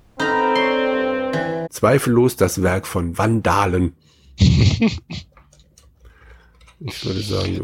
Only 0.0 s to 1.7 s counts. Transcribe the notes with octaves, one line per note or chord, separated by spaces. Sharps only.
B3 C4 D#4 A4 A#5 B5 F6
D4 C#5 C6
G2
E3